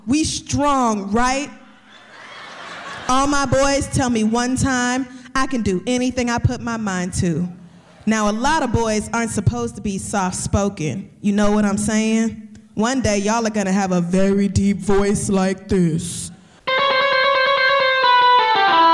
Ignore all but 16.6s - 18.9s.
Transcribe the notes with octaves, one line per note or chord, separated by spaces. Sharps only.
C5
C#5
C5
C#5
C5
C#5
C5
C#5
C5
C#5
C5
B4
B4
A4
G4
F4
E4